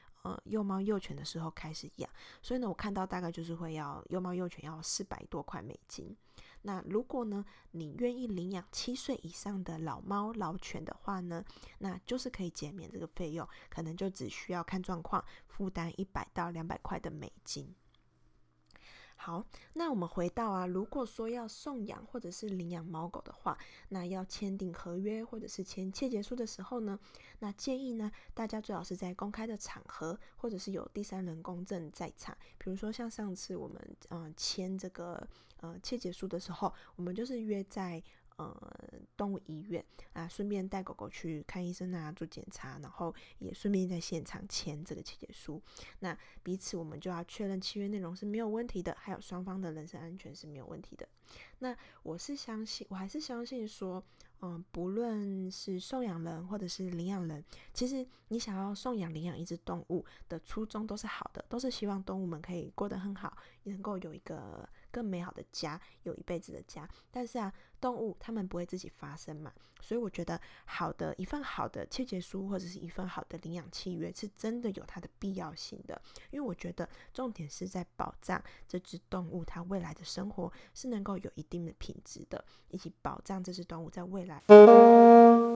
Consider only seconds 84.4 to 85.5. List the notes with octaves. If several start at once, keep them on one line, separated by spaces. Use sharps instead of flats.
G#3
A#3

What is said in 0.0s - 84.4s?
呃，幼猫幼犬的时候开始养，所以呢，我看到大概就是会要幼猫幼犬要四百多块美金。那如果呢，你愿意领养七岁以上的老猫老犬的话呢，那就是可以减免这个费用，可能就只需要看状况负担一百到两百块的美金。好，那我们回到啊，如果说要送养或者是领养猫狗的话，那要签订合约或者是签切结书的时候呢，那建议呢，大家最好是在公开的场合，或者是有第三人公证在场。比如说像上次我们嗯签这个呃切结书的时候，我们就是约在。呃，动物医院啊，顺便带狗狗去看医生啊，做检查，然后也顺便在现场签这个契约书。那彼此我们就要确认契约内容是没有问题的，还有双方的人身安全是没有问题的。那我是相信，我还是相信说。嗯，不论是送养人或者是领养人，其实你想要送养、领养一只动物的初衷都是好的，都是希望动物们可以过得很好，能够有一个更美好的家，有一辈子的家。但是啊，动物它们不会自己发声嘛，所以我觉得好的一份好的切结书或者是一份好的领养契约是真的有它的必要性的，因为我觉得重点是在保障这只动物它未来的生活是能够有一定的品质的，以及保障这只动物在未来。